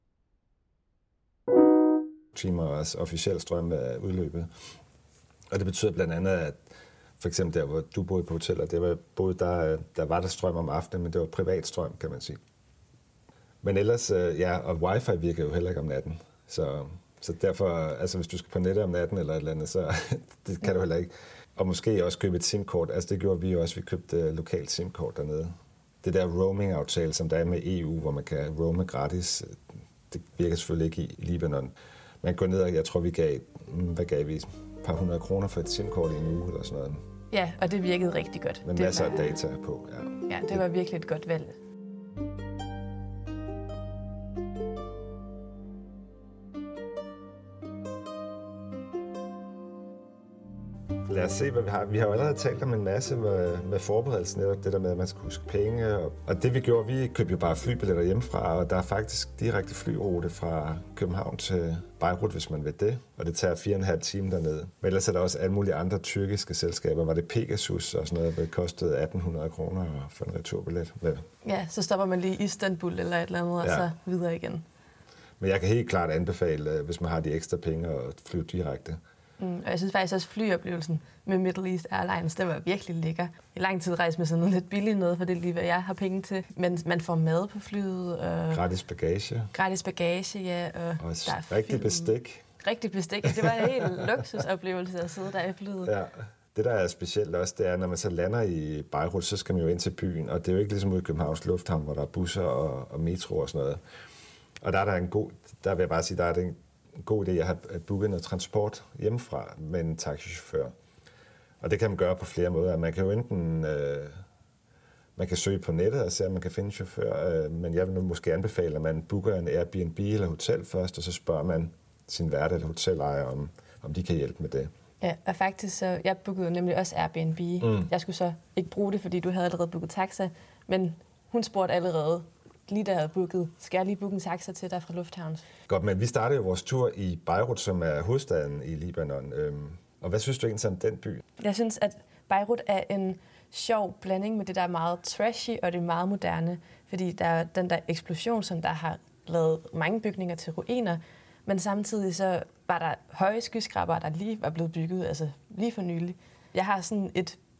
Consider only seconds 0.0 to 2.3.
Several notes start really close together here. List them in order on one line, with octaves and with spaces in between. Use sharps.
B4 F#4 D#4